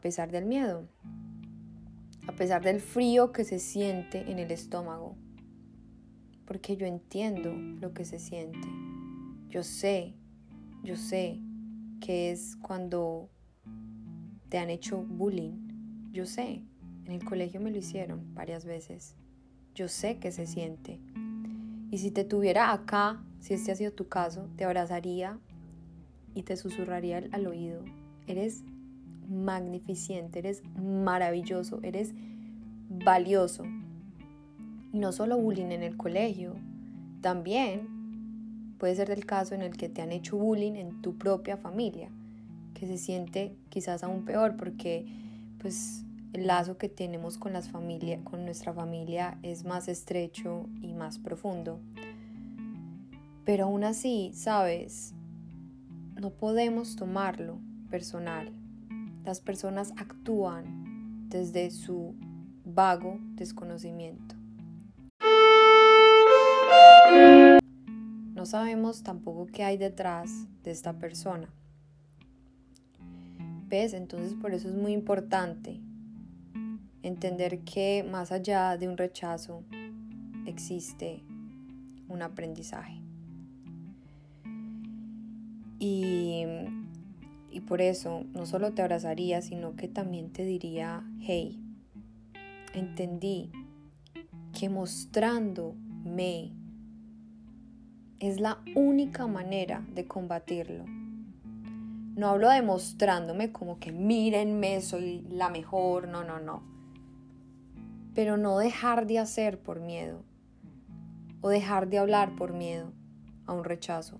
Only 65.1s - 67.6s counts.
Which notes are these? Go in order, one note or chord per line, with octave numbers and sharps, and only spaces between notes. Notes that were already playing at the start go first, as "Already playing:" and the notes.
A4
C5
F5
C#4 F4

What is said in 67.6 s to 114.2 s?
No sabemos tampoco qué hay detrás de esta persona. ¿Ves? Entonces por eso es muy importante entender que más allá de un rechazo existe un aprendizaje. Y y por eso no solo te abrazaría, sino que también te diría, hey, entendí que mostrándome es la única manera de combatirlo. No hablo de mostrándome como que mírenme, soy la mejor, no, no, no. Pero no dejar de hacer por miedo o dejar de hablar por miedo a un rechazo,